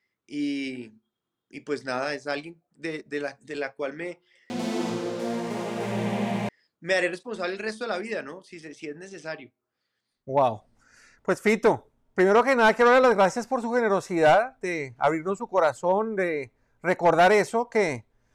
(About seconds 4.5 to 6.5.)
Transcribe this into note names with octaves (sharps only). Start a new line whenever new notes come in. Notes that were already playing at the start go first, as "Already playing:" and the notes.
Already playing: A2 F3 B3
A3
A#2 F3
A#3
G#3
G3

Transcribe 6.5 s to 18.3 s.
me haré responsable el resto de la vida, ¿no? Si, si es necesario. Wow. Pues Fito, primero que nada quiero dar las gracias por su generosidad de abrirnos su corazón, de recordar eso que